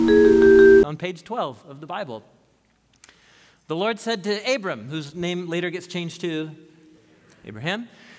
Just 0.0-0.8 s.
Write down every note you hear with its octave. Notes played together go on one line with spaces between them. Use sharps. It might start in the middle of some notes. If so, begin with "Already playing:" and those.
Already playing: A#3 E4
G#4
G4
G4
G4